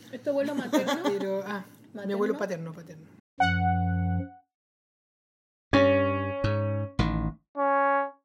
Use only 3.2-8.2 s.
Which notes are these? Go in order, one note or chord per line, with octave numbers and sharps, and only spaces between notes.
F#2 F3 F#5
G2 C#4
G#2
A1 D#3
C#4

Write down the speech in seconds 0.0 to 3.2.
¿Es tu abuelo materno? pero ah, mi abuelo paterno, paterno,